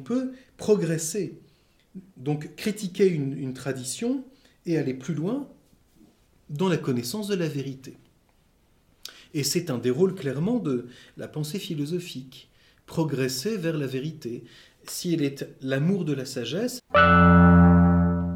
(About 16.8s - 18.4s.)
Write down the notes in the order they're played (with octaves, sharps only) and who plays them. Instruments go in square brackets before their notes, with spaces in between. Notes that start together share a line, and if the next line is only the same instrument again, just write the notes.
[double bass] F2 [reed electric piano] D5 E6 F#6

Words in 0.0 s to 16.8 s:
peut progresser. Donc critiquer une tradition et aller plus loin dans la connaissance de la vérité. Et c'est un des rôles clairement de la pensée philosophique progresser vers la vérité, si elle est l'amour de la sagesse,